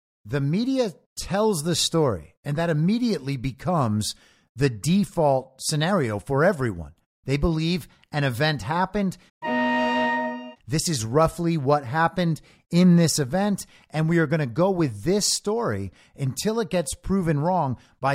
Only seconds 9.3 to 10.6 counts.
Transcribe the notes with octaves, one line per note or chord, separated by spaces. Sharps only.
B3 D#5 A#5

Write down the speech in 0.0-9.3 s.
the media tells the story, and that immediately becomes the default scenario for everyone. They believe an event happened.